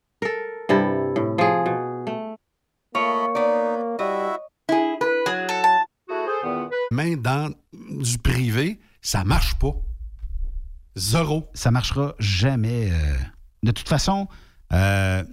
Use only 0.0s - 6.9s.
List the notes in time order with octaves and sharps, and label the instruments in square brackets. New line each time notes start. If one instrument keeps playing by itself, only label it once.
[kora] A4 A#4
G2 C3 E4 A4
A2
F3 G#4
B2
A3
[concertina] A3 D#5 B5 [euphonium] A#3 [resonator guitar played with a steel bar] F4 [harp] C#5
[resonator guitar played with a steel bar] B3 D5 [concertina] D#4
[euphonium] G3 [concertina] E4 F#4 E5 [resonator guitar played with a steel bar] D#5
[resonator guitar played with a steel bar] E4 G#4
B4
[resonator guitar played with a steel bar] F#3 [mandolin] G#4
[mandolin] A4
A5
[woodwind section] A3 E4 F#4 G#4
G#4 A4 C5
E2 A#2 D#3 B3
B4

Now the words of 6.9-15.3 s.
mains dans du privé, ça marche pas? Zéro. Ça marchera jamais. euh. De toute façon, euh,